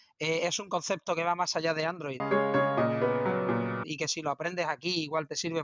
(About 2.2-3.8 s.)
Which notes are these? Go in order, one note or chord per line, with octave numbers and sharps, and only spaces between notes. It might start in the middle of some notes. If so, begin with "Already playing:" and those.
Already playing: C#3 G#3 D#5 F5
G#3 C#5
C#3 C#5
A#2 D#5
B3
F#3
A#2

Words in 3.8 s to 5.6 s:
y que si lo aprendes aquí igual te sirve